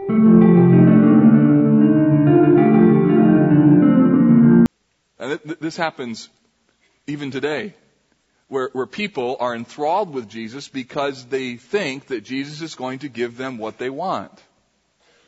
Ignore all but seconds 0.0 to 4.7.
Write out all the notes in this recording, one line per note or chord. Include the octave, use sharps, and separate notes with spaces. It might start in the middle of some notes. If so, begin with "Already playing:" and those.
Already playing: G4
A3
F3
F3 G4
C3 G4
A3 D#4
A3 D4
A3 A#3
C4
D3 A#3
A3 D4
A3
D3
D3 D#4
D3
D3
D3 F4
D3 F4
A3 G4
F3 G4
D3
A3 F4
F3 D#4
D3
D3 D4
F3 D4
A3 C4
F3 C4
D3 A#3
D3
F3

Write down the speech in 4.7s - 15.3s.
And this happens even today, where, where people are enthralled with Jesus because they think that Jesus is going to give them what they want.